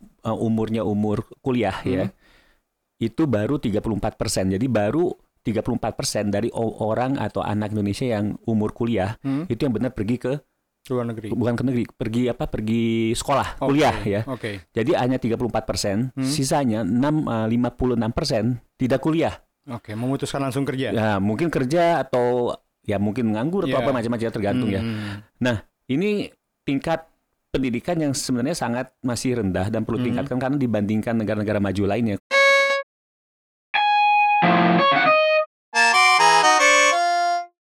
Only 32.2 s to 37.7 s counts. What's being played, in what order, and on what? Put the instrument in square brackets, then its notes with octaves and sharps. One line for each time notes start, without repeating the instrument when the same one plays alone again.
[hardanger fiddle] C#5
[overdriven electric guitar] G#5
A2 F3
C#5
C#3 F#5
D#5
[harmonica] A#3 A5
F#4 C6 D6
E3 G#4 A#5
D#4 F#4
D4 C5 C#6
F4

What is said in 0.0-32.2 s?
eh, umurnya umur kuliah ya itu baru 34 persen. Jadi baru 34 persen dari orang atau anak Indonesia yang umur kuliah Hmm. itu yang benar pergi ke Luar negeri. bukan ke negeri, pergi apa? Pergi sekolah, Oke, kuliah ya. Oke. Jadi hanya 34 persen, Hmm. sisanya 6, eh, 56 persen tidak kuliah. Oke, memutuskan langsung kerja. Ya, mungkin kerja atau ya mungkin nganggur atau Ya. apa macam-macam tergantung ya. Hmm. Nah, ini tingkat pendidikan yang sebenarnya sangat masih rendah dan perlu tingkatkan karena dibandingkan negara-negara maju lainnya.